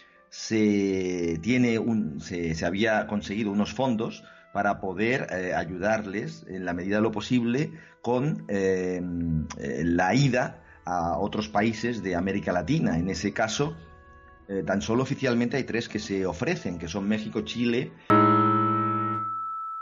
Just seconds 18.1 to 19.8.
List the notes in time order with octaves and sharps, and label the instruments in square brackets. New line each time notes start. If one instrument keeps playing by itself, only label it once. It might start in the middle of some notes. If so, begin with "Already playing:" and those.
Already playing: [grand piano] A2 G#3 D#4 [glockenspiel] E6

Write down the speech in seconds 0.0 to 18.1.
se, tiene un, se, había conseguido unos fondos para poder eh, ayudarles en la medida de lo posible con la ida a otros países de América Latina. En ese caso, eh, tan solo oficialmente hay tres que se ofrecen, que son México, Chile